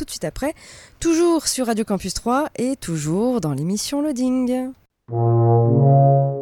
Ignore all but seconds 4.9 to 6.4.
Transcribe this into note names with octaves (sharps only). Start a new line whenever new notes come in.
A#2
C#3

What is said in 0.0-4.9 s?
de suite après, toujours sur Radio Campus 3 et toujours dans l'émission Loading.